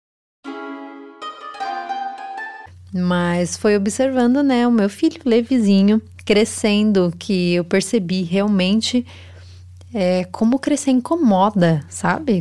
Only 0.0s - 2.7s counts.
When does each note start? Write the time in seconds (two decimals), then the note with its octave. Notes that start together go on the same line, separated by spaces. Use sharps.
0.44 C#4 E4 G#4
1.22 D#5
1.41 D5
1.54 G#5
1.60 B3 D4 F4 G5
1.89 G5
2.18 G#5
2.38 A5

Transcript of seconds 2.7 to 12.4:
Mas foi observando, né, o meu filho Levizinho crescendo, que eu percebi realmente é, como crescer incomoda, sabe?